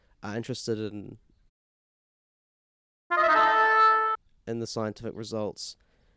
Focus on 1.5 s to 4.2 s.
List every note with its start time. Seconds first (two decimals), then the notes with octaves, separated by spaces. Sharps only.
3.11 F4
3.17 D#5
3.23 E5
3.29 D#4
3.35 A4